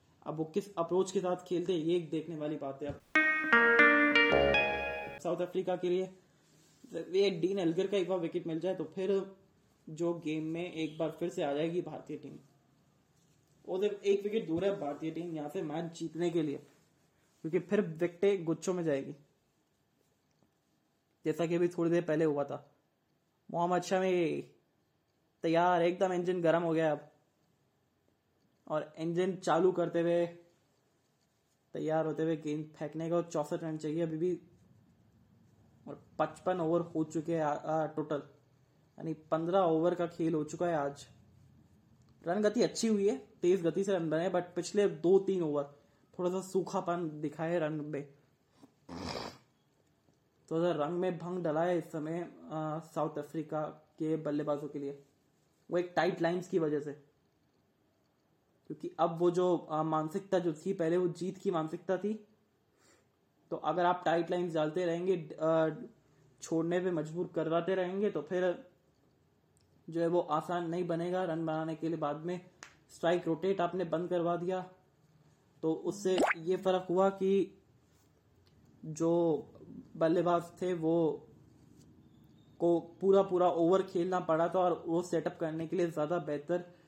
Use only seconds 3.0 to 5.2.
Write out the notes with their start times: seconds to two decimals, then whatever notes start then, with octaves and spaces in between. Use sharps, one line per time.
3.15 D#4
3.53 A#3
3.79 D4
4.15 A#4
4.32 C#2
4.54 G#5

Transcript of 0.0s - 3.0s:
अब वो किस अप्रोच के साथ खेलते हैं, ये एक देखने वाली बात है। अब